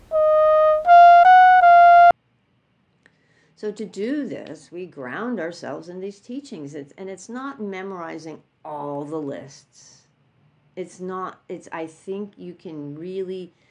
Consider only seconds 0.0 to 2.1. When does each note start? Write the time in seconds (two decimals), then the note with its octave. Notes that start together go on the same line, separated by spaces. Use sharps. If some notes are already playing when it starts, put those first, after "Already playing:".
0.13 D#5
0.87 F5
1.25 F#5
1.62 F5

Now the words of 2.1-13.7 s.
So to do this, we ground ourselves in these teachings. It's, and it's not memorizing all the lists. It's not, it's, I think you can really,